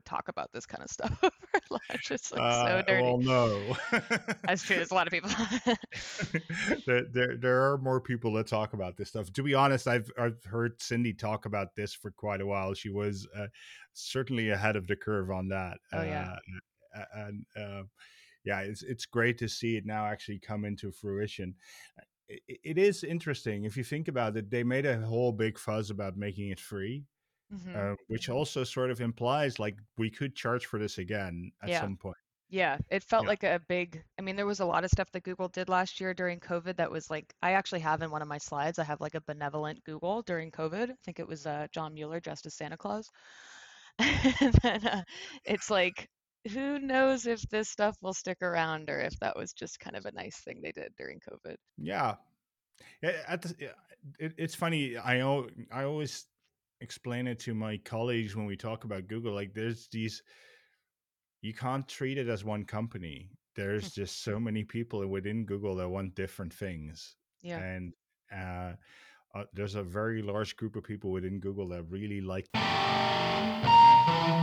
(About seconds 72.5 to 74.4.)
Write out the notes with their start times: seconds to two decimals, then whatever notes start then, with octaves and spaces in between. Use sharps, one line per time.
72.55 A3 G4
73.63 C2 A#5
74.08 E3